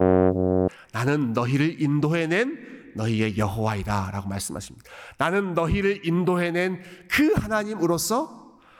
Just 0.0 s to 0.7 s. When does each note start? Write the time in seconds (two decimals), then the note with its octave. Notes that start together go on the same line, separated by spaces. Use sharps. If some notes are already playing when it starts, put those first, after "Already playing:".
Already playing: F#2
0.34 F#2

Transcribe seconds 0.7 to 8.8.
나는 너희를 인도해낸 너희의 여호와이다. 라고 말씀하십니다. 나는 너희를 인도해낸 그 하나님으로서